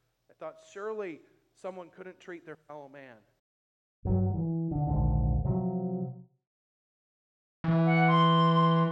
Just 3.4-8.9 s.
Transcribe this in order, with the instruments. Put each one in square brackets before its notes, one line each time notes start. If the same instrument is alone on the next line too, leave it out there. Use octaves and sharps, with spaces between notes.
[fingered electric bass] G2 F#3
E3 F#3
D3
A#1 D#2 G#2 D3
C3 F3 F#3
[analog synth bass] E3
[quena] F#5
C6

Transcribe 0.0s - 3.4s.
I thought surely someone couldn't treat their fellow man